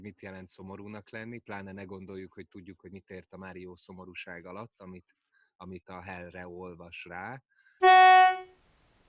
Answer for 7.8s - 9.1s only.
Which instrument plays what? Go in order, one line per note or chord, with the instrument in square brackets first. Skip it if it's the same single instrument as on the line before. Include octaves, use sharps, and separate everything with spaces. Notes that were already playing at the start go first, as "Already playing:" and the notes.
[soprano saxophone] F#4